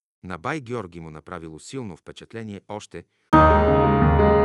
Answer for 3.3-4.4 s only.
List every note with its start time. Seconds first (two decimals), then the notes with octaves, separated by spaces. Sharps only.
3.33 D#2 D#4
3.50 G#3
3.67 C#3
3.84 G#3
4.01 D#2
4.19 G#3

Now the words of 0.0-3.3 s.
На бай Георги му направило силно впечатление още